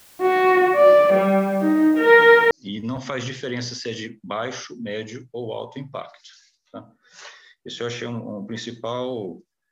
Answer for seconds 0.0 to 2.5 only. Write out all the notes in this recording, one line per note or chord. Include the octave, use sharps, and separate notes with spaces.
F#4
D5
G3
D#4
A#4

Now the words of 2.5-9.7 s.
e não faz diferença se é de baixo, médio ou alto impacto. Tá? Esse eu achei um, um principal